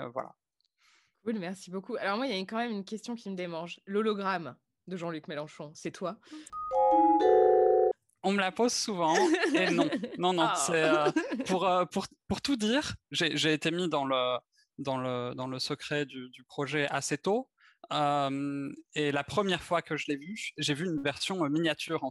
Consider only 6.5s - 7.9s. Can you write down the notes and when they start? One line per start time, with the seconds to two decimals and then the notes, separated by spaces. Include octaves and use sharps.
6.53 D#6
6.71 C5 F#5 G#5
6.91 D#4 E4 G#5
7.20 F#4 G#4 A4 B4 C5 F#5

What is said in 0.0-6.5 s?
euh, voilà. Cool, merci beaucoup. Alors moi il y a quand même une question qui me démange. L'hologramme de Jean-Luc Mélenchon, c'est toi?